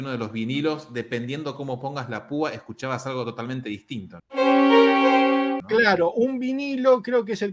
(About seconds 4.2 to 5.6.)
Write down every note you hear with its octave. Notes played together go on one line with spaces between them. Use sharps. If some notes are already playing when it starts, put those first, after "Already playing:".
C#4 G4 C5
A#4
C5